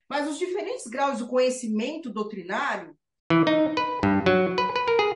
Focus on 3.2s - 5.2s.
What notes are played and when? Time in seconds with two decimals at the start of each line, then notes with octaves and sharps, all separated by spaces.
3.30 E3
3.47 D#4
3.77 B4
4.03 G2
4.26 F#3
4.58 B4
4.76 B4
4.88 A#4
4.99 G#4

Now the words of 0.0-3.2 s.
Mas os diferentes graus de conhecimento doutrinário